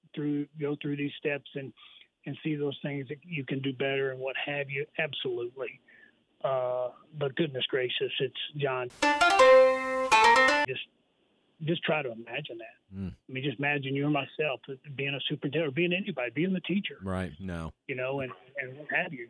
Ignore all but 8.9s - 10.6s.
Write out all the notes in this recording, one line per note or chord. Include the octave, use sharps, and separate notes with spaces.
D4
F4
G4
C4 C5
A3 A4
A#3
C4
D4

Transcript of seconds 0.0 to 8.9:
through, go through these steps and and see those things that you can do better and what have you? Absolutely. Uh, but goodness gracious, it's John.